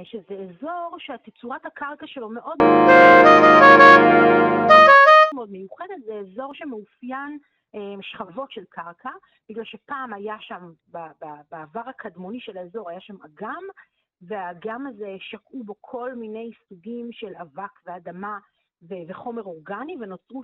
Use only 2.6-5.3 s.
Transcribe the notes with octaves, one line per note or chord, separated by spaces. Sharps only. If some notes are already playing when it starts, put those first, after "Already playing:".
Already playing: G#2 D#3 F#3 A#3 F4
C5
D#5
D#5
C#5
C#5
D#5
C#5
D#5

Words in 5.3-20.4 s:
מאוד מיוחדת, זה אזור שמאופיין אה, שכבות של קרקע, בגלל שפעם היה שם, בעבר הקדמוני של האזור, היה שם אגם, והאגם הזה שקעו בו כל מיני סוגים של אבק ואדמה ו- וחומר אורגני, ונוצרו